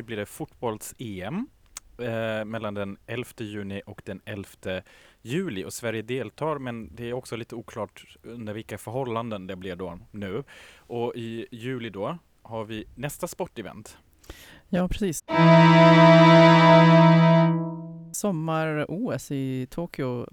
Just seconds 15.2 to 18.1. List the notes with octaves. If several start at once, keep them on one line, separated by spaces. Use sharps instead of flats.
E3 D#4 E4